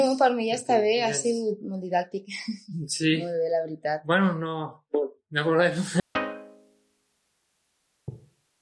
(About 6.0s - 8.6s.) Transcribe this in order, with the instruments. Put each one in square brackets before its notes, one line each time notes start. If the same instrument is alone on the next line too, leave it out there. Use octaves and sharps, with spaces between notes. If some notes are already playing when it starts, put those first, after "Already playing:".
[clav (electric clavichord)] G#3 C4 D#4 B4 C#5 D#5